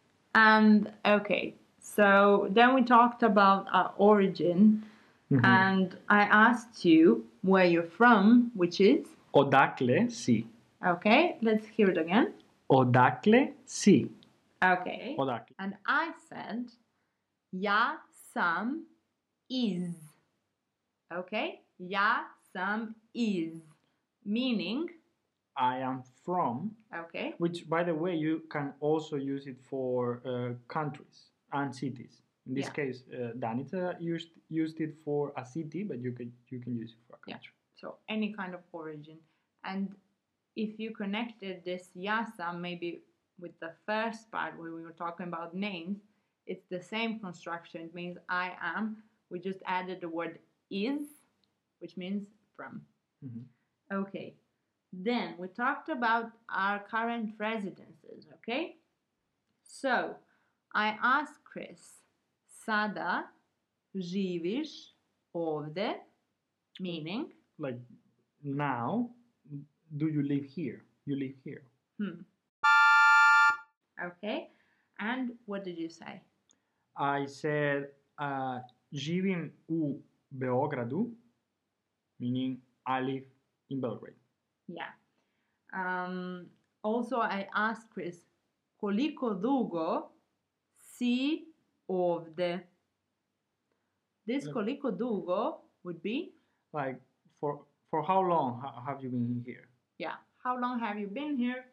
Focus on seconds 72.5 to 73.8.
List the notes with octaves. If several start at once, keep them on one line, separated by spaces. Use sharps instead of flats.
A5 D6 F6